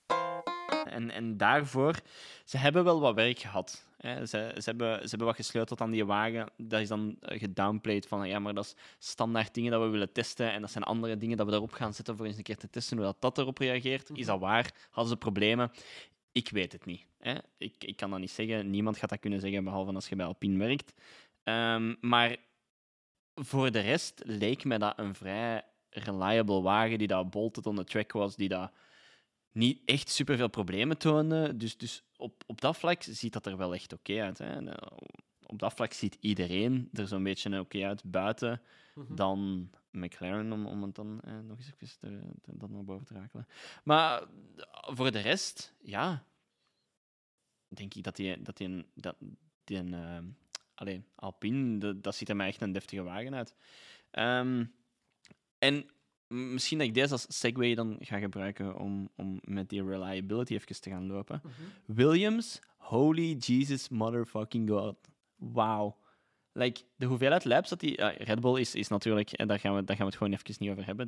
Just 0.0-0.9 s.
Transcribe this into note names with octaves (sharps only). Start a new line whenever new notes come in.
E3 C5 F5
F4
C#4 D#4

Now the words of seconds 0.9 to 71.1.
En, en daarvoor, ze hebben wel wat werk gehad. Hè. Ze, ze, hebben, ze hebben wat gesleuteld aan die wagen. Dat is dan eh, gedownplayed van, ja, maar dat is standaard dingen dat we willen testen. En dat zijn andere dingen dat we erop gaan zetten voor eens een keer te testen hoe dat, dat erop reageert. Is dat waar? Hadden ze problemen? Ik weet het niet. Hè. Ik, ik kan dat niet zeggen. Niemand gaat dat kunnen zeggen, behalve als je bij Alpine werkt. Ehm, maar voor de rest leek mij dat een vrij reliable wagen die dat bolted on the track was, die dat niet echt superveel problemen toonde. Dus, dus op, op dat vlak ziet dat er wel echt oké uit. Hè. Eh, op dat vlak ziet iedereen er zo'n beetje oké uit buiten Mhm. dan McLaren, om, om het dan eh, nog eens even te, te- dat naar boven te rakelen. Maar eh, voor de rest, ja, denk ik dat die, dat die, dat die een, eh, allee, Alpine, de- dat ziet er mij echt een deftige wagen uit. Ehm, en misschien dat ik deze als segue dan ga gebruiken om, om met die reliability even te gaan lopen. Mhm. Williams, holy Jesus motherfucking god. Wauw. Like, de hoeveelheid laps dat die... ja, Red Bull is, is natuurlijk... En daar gaan, we, daar gaan we het gewoon even niet over hebben.